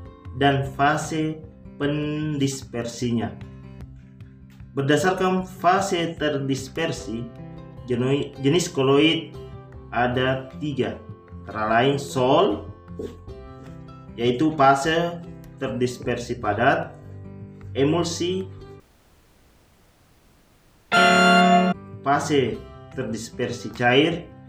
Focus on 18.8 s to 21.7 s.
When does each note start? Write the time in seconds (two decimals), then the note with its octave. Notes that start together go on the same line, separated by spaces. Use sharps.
20.93 F#3 A3 F5 F6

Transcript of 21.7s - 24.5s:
fase terdispersi cair,